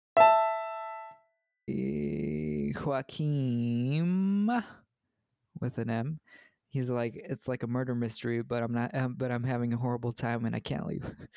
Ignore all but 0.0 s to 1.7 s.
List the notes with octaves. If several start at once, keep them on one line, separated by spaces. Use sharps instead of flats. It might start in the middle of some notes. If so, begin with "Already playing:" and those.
E5 A5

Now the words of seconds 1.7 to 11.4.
Uh, Joaquin with an M. He's like, it's like a murder mystery, but I'm not. Um, but I'm having a horrible time and I can't leave.